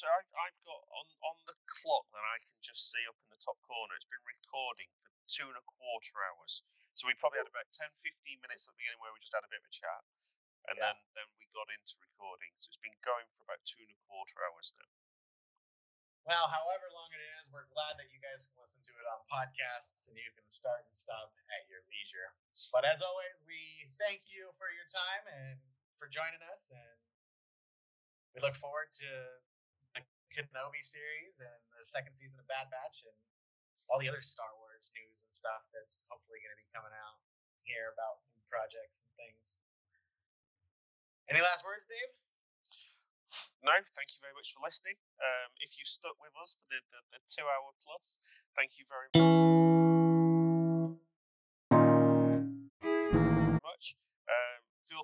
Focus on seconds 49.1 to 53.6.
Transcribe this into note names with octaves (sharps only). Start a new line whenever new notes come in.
E3 C#4
A#2 D#3 C#4 D#4 F4
E4 G#4
A1 D#3 E3 A#3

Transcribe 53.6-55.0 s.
much. Um, feel